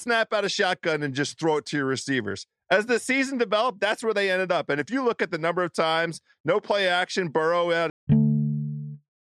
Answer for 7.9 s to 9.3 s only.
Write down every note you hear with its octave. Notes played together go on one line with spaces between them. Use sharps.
D3 A3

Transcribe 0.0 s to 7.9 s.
snap out of shotgun and just throw it to your receivers. As the season developed, that's where they ended up. And if you look at the number of times, no play action, Burrow out